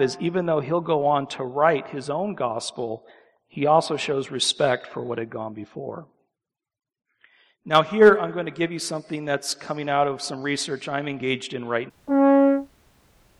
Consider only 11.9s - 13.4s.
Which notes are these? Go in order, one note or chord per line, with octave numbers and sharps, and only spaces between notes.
C#4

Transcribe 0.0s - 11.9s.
is even though he'll go on to write his own gospel, he also shows respect for what had gone before. Now, here I'm going to give you something that's coming out of some research I'm engaged in right